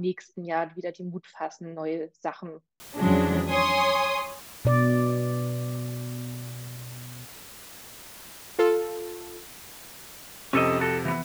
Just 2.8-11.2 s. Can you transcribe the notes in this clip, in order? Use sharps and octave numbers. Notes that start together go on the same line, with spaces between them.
F2 C#3 E3 F#3 G#3 D4
C#5 G#5 C6 D#6
B2 D5
F4 A4
F2 C3 C#4 A4 D#5
F#4 A4
E3 B3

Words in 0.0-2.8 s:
nächsten Jahr wieder den Mut fassen, neue Sachen,